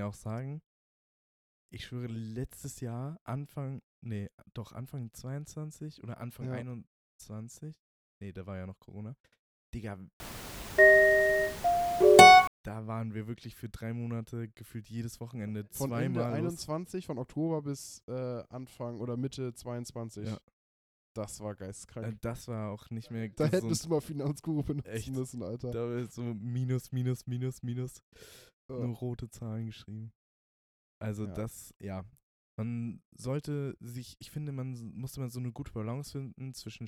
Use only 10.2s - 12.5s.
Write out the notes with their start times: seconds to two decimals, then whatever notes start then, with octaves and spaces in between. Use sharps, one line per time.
10.78 G4 D#5 A#6
11.64 F5
12.00 F#4 G#4 D5
12.19 F#5 C#6